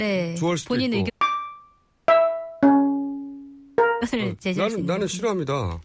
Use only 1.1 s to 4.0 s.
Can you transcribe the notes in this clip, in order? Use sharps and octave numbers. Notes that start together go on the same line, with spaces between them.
D6
E5
C#4
A#4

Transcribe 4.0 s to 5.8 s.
의견을 어, 제시할 수 나는 나는. 싫어합니다.